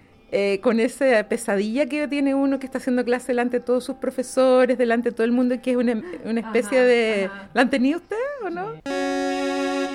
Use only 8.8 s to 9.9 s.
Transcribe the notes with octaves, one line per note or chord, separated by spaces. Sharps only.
C#4 F#4